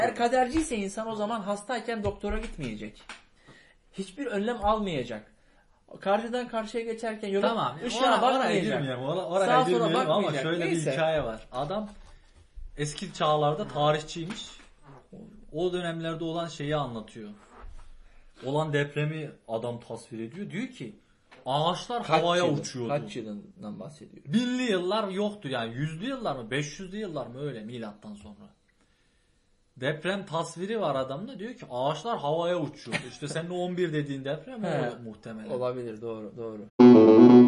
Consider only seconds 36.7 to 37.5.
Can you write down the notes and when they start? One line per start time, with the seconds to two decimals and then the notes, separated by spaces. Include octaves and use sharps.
36.79 B2
36.94 A2
37.07 A2
37.18 B2
37.29 B2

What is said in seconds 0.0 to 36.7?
Eğer kaderciyse insan o zaman hastayken doktora gitmeyecek. Hiçbir önlem almayacak. Karşıdan karşıya geçerken yolun Tamam. ışığa Oraya, oraya bakmayacak. girmeyelim. Oraya, oraya Sağa sola girmeyelim ama şöyle Neyse. bir hikaye var. Adam eski çağlarda tarihçiymiş. O dönemlerde olan şeyi anlatıyor. Olan depremi adam tasvir ediyor. Diyor ki ağaçlar havaya yıl- uçuyordu. Kaç yılından bahsediyorum. Binli yıllar yoktu yani. Yüzlü yıllar mı? 500'lü yıllar mı? Öyle milattan sonra. Deprem tasviri var adamda. Diyor ki ağaçlar havaya uçuyordu. İşte senin o 11 dediğin deprem o muhtemelen. Olabilir doğru doğru.